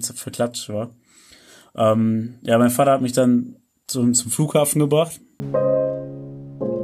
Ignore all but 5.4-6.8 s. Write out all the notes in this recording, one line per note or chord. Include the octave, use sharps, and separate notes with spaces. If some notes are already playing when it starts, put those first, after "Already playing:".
Already playing: C#2 C#3 G#3
C5 D#5
A#2 G#3 G#4 C5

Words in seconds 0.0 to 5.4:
verklatscht war. Ähm, ja, mein Vater hat mich dann zum, zum Flughafen gebracht.